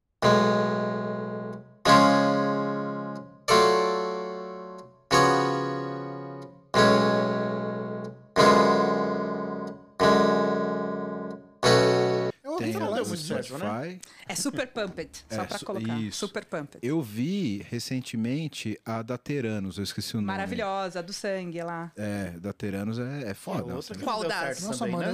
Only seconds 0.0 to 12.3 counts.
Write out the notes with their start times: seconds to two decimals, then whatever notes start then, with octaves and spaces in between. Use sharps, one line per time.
0.23 B1 A2 G#3
1.86 C#3 F3 G#3 C#4 F4
3.48 F#3 A3 F4 A4 D5
5.11 C#3 F3 B3 F#4 C#5
6.74 B1 A2 G#3 C#4
8.36 F#2 D3 G#3 B3 F4
10.00 F#2 D3 G#3
11.63 B1 B2 A3 C#4 F#4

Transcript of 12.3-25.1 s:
eu ouvi tem falar deu do Spotify. né? É super pumped, só É, pra colocar. isso. Super pumped. Eu vi recentemente a da Teranos, eu esqueci o nome. Maravilhosa, do sangue lá. É, da Teranos é, é foda. É, outra que Qual não deu das? certo Nossa, também, mano, né?